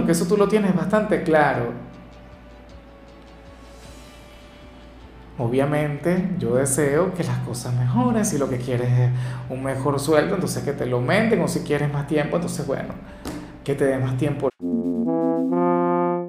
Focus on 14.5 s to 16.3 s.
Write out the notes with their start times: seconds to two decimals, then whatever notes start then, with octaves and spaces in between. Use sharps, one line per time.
14.61 F2 C4
14.73 A#3
14.84 C4
14.95 A#3
15.05 E3 C4
15.21 C4
15.35 C4
15.50 F3